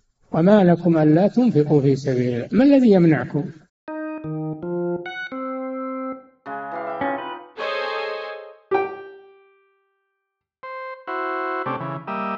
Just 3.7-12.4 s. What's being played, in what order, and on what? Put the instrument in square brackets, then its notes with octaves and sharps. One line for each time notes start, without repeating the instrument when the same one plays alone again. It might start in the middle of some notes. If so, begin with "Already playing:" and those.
[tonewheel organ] D#4
D#3
F3
F#5
C4
[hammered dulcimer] C#3 G#3
E3 G4 F5
E5 G5
[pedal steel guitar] C#4 [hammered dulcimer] D#4 F4
[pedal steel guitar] B4
[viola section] G#4 A4 C5 C#5 D#5 G#5
[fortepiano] G4 G5
[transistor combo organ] C5
E4 F#4 C5
C3 A3 C#4 D4 G4
C#3 E3
G3 A#3 D#5 E5